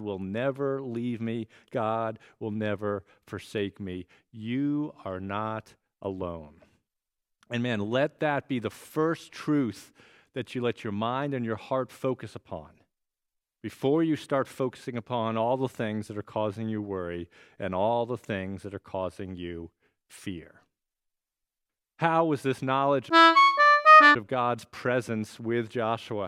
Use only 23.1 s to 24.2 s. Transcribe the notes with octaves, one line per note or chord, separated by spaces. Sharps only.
E4
C#6
D5
D#5
D4